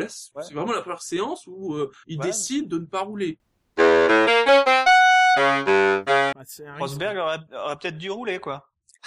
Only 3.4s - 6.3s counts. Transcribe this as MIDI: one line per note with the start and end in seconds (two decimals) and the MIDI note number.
3.78 4.05 40
4.08 4.24 45
4.27 4.41 58
4.47 4.59 61
4.66 4.81 60
4.86 5.35 78
5.36 5.59 49
5.66 5.94 43
6.07 6.30 49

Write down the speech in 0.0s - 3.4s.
Là, c'est Ouais. vraiment la première séance où euh, ils Ouais. décident de ne pas rouler.